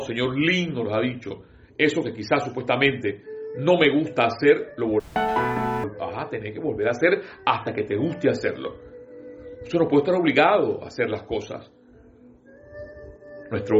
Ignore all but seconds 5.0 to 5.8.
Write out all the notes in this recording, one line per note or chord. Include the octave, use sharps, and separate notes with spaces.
A3 F#5
B2 B5
A3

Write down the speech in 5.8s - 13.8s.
vas a tener que volver a hacer hasta que te guste hacerlo. Eso no puede estar obligado a hacer las cosas. Nuestro